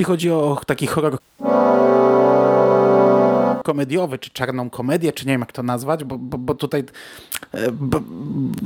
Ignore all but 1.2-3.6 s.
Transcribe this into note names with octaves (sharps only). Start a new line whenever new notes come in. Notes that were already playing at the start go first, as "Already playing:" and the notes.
C3 G3 A3 B3 C#4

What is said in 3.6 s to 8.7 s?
komediowy, czy czarną komedię, czy nie wiem jak to nazwać, bo, bo, bo tutaj bo,